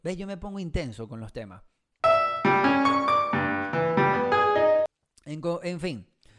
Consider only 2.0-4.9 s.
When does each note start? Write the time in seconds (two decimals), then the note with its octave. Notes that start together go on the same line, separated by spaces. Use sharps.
2.04 E5
2.45 G3
2.64 C#4
2.85 C#6
3.08 D6
3.33 G2
3.73 E3
3.97 G3
4.13 B3
4.32 G#4
4.56 D#4